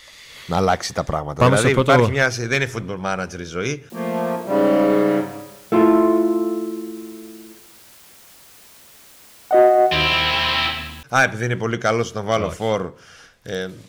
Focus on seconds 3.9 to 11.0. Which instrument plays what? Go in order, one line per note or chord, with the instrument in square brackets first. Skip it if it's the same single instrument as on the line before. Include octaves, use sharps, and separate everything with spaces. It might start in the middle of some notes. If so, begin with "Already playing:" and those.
[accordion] F3 A3 A#3
G#2 C#3 G3
[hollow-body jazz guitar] A3 E4 F4
[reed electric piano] F#4 D#5 F#5
[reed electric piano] D#2 [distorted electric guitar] C4 E4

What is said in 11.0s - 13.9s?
Α, επειδή είναι πολύ καλός να βάλω φόρ. Ε,